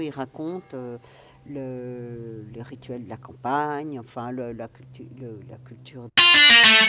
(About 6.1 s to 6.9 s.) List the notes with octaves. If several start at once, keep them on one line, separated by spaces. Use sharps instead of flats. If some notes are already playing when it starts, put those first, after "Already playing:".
F4
D4
A#3
A3